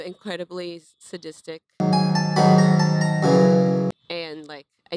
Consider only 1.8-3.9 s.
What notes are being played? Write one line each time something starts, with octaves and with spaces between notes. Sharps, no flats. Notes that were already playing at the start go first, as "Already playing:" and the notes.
Already playing: G#2 D#3 F#3
G#5
A5
G#2 D#3 F#3 B5
A#5
A5
A#5
F#2 C#3 E3